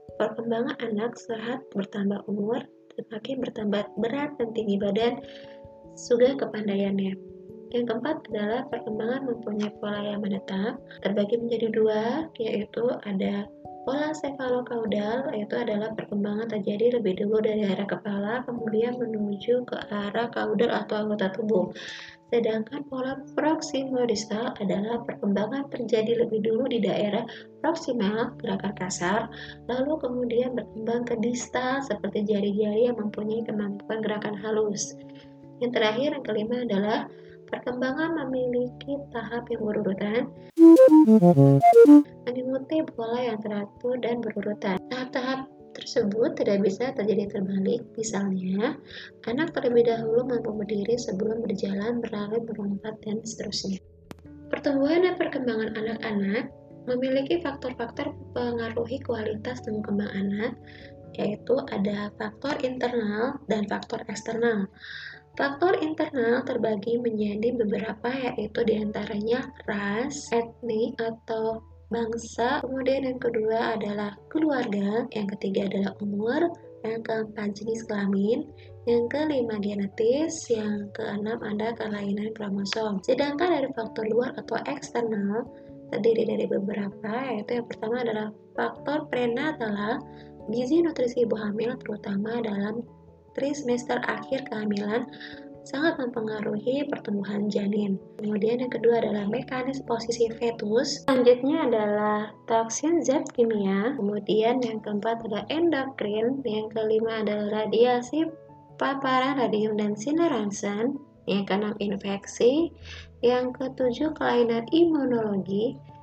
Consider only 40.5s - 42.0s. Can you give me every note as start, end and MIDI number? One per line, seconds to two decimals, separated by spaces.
40.59 40.75 64
40.77 40.87 72
40.90 41.05 63
41.06 41.19 57
41.20 41.34 53
41.35 41.60 49
41.62 41.73 77
41.74 41.86 70
41.86 41.97 62